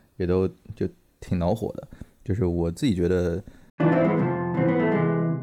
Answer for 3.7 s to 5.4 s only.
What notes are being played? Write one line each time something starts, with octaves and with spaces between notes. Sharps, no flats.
G#2 E3 D4 F4
C4 E4
G#3 B3
F2 C3 F3
G#2 E3 C4
B3
A3
E2 C3 E3 G#3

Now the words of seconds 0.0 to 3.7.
也都就挺恼火的。就是我自己觉得，